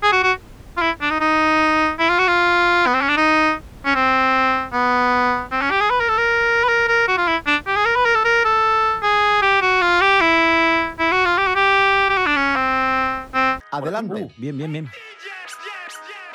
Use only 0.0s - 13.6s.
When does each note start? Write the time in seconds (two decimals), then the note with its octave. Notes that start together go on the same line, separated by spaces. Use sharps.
0.03 G#4
0.12 F#4
0.23 F#4
0.78 F4
0.82 E4
1.01 D4
1.10 D#4
1.21 D#4
1.99 E4
2.09 F4
2.19 F#4
2.28 F4
2.87 B3
2.94 C4
3.02 C#4
3.09 D4
3.17 D#4
3.86 C#4
3.95 C4
4.73 B3
5.52 C4
5.62 C#4
5.71 G4
5.81 G#4
5.90 B4
6.00 A#4
6.09 A4
6.18 A#4
6.64 B4
6.69 A#4
6.88 A#4
7.08 F#4
7.17 F4
7.28 E4
7.47 D4
7.67 G4
7.76 G#4
7.86 A#4
7.96 B4
8.05 A#4
8.15 A4
8.25 A#4
8.45 A4
9.03 G#4
9.42 G4
9.62 F#4
9.82 F4
10.01 G4
10.21 E4
10.99 E4
11.12 F#4
11.25 F4
11.38 G4
11.47 F#4
11.55 G4
12.09 G4
12.17 F#4
12.26 D4
12.37 C#4
12.56 C4
13.34 C4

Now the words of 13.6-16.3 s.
Adelante. Uh, bien, bien, bien.